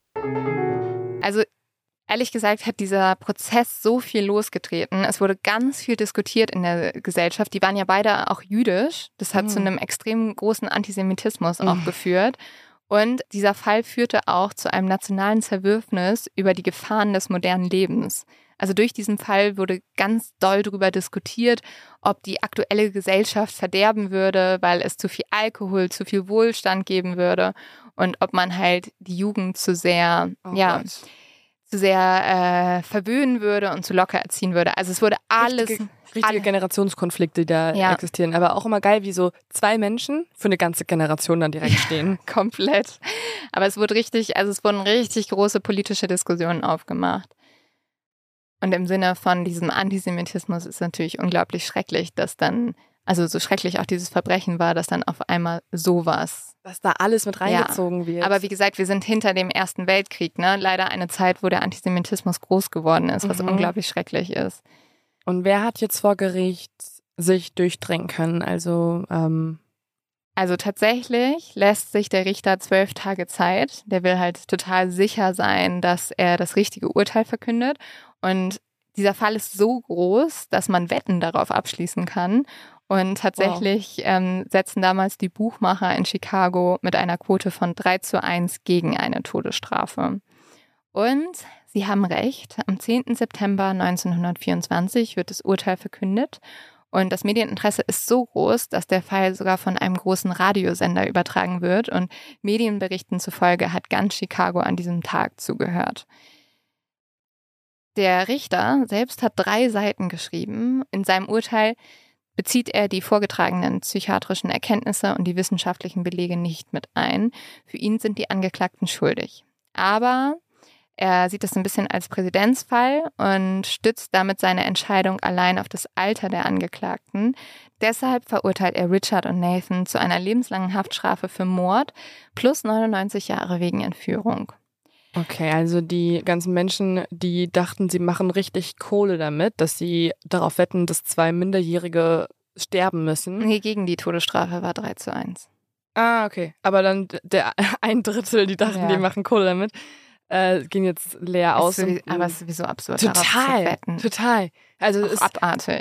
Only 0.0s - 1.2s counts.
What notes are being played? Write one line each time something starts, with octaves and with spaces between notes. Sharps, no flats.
A4
C3 G#4
A4
D#3 G#4
F#4
A#2